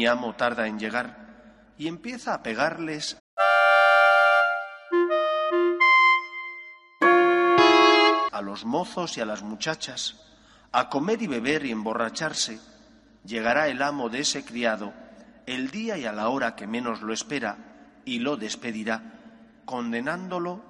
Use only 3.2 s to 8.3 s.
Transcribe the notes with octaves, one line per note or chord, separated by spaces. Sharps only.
D5 F5 G5
F4
D#5
F4
C6
F4 C#5
E4 G#4